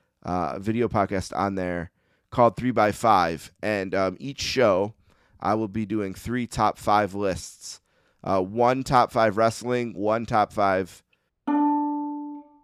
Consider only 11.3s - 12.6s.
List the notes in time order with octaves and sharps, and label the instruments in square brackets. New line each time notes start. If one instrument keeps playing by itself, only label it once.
[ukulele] D4